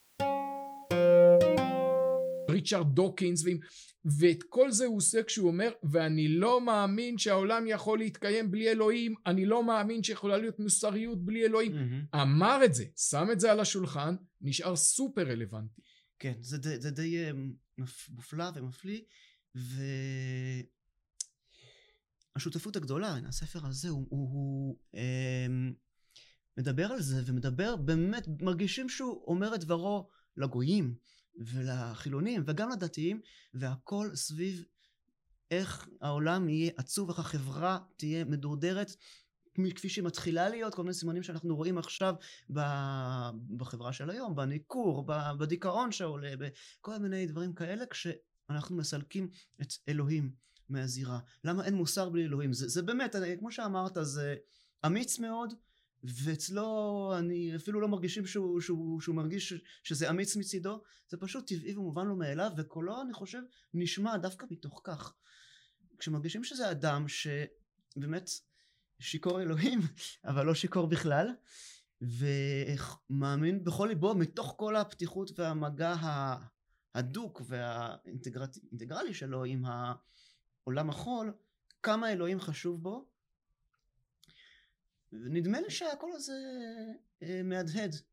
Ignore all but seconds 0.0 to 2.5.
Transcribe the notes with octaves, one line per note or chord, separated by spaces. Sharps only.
C#4
F3
D#4
C4